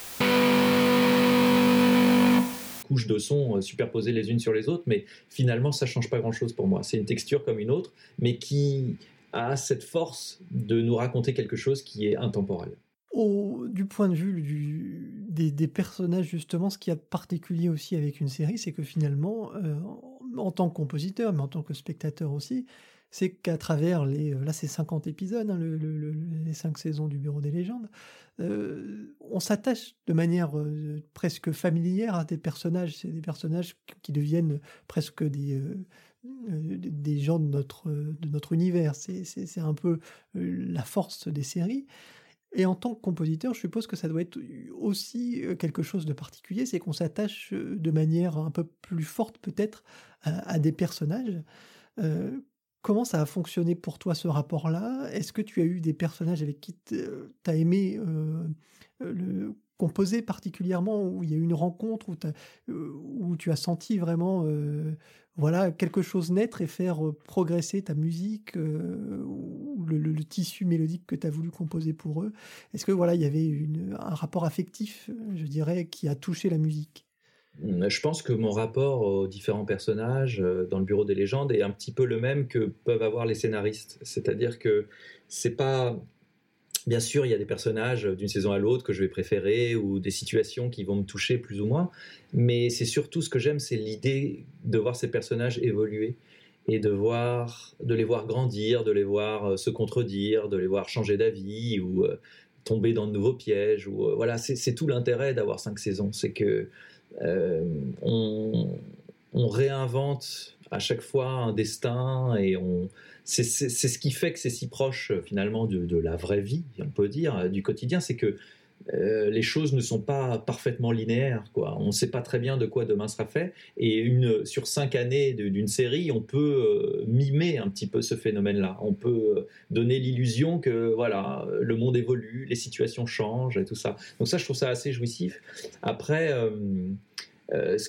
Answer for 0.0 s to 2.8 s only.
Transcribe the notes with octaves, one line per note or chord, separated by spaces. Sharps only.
G3 B3